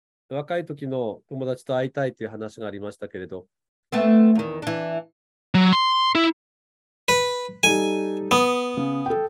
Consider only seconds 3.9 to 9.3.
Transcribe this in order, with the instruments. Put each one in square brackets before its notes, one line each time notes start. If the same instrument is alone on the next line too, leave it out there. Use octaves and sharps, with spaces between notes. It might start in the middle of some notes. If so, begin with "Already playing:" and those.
[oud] A3 B3 C4
E2 D#3
E3 D4
[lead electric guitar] F#3
C6
E4
[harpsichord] B4
[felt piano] G3 D#4 A4 [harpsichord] G#5
[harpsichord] B3 [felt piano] D#6
[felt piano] C#3
A4 G5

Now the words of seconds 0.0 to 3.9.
若い時の友達と会いたいっていう話がありましたけれど、